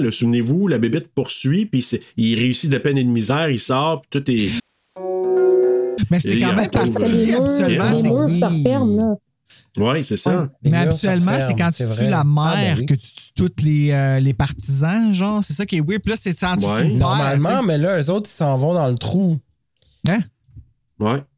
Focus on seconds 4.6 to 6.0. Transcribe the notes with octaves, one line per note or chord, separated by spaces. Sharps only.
F#3
B2
F4
C3